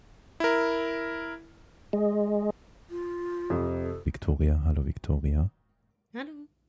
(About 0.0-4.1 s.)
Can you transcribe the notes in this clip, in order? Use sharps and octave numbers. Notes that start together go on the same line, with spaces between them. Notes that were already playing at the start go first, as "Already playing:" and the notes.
E4 A#4
G#3
F4
F2 C3
A4